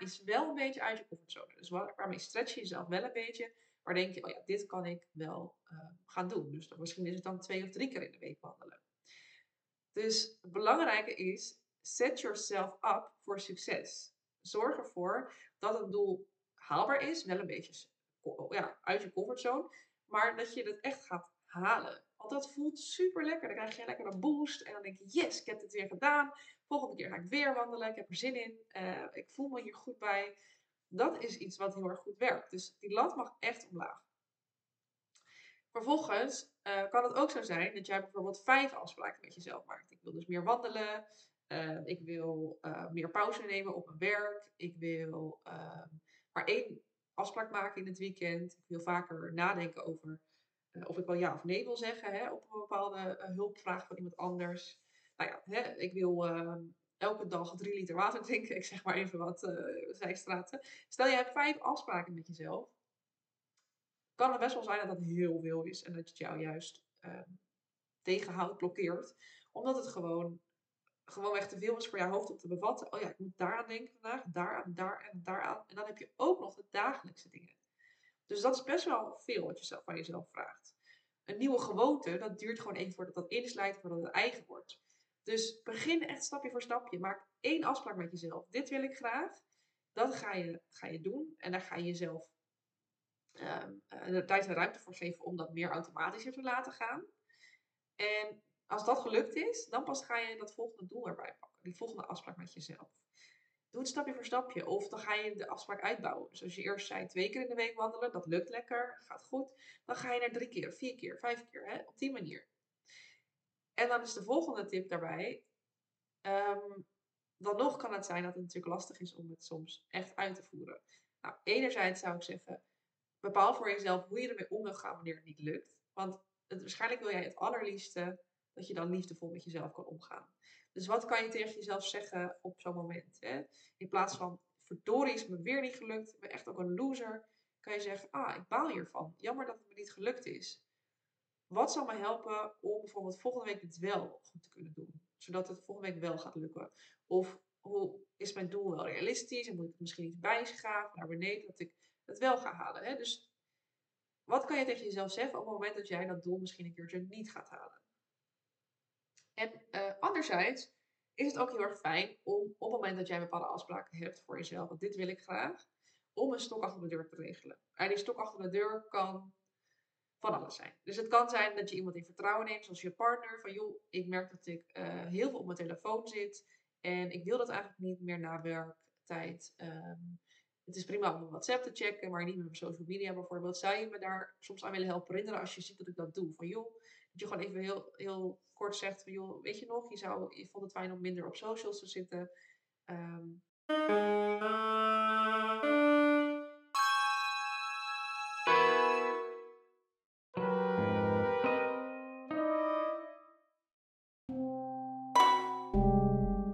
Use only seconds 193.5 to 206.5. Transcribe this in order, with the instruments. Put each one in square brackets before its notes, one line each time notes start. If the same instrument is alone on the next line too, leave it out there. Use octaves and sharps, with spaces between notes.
[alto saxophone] D#4
G#3
A3
D4
[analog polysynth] G#5 E6 [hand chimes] C#6 G6
[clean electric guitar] B3 E4 B4 [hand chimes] F#4 A#4 C#6
[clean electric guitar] F#3 [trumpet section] G4 A#4 B4
[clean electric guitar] F2 G#2
C4 D#5
[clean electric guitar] D#4 [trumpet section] E4 D5 D#5
[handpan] C4
[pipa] F#4 B5
[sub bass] F1 [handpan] G3 G#3 G4